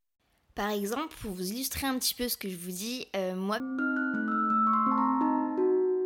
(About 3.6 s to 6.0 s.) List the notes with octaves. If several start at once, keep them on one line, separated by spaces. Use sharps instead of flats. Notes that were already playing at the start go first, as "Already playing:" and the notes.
Already playing: C4
D#4 F6
F#6
A3 F#6
E6
F6
A3 E6
C#6
C6
C4
A5
A#5
D#4 A5
F#4